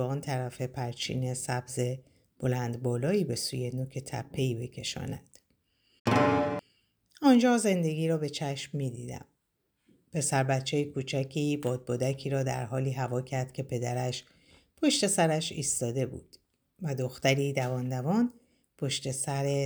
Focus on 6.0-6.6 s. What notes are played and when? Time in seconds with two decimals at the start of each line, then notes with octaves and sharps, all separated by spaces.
6.07 A#2
6.11 F#2
6.16 D3